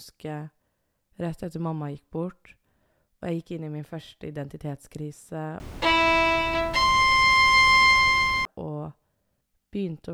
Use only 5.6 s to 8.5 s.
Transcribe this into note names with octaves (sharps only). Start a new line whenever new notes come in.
E4
C6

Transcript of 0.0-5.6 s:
huske rett etter mamma gikk bort, og jeg gikk inn i min første identitetskrise